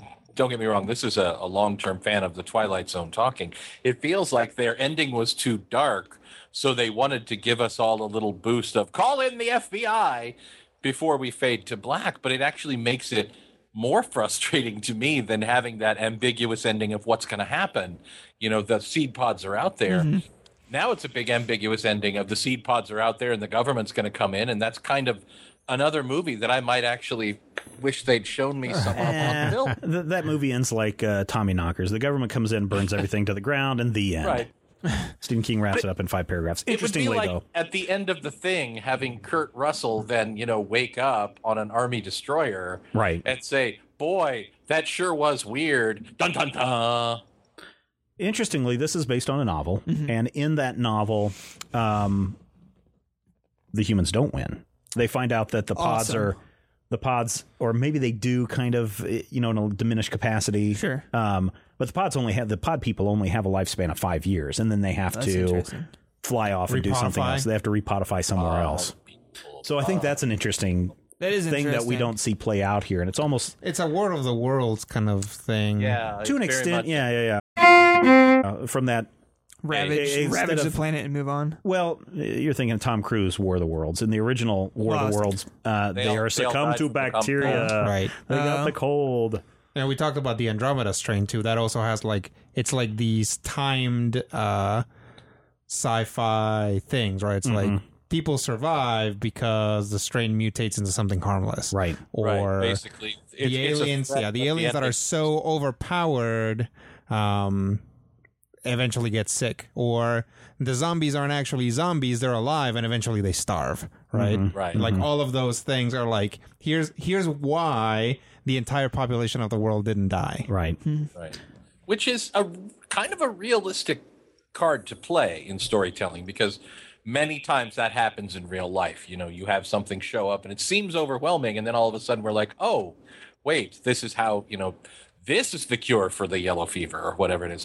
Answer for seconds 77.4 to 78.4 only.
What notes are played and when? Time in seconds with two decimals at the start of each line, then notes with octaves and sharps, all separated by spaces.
77.58 F4
78.04 C4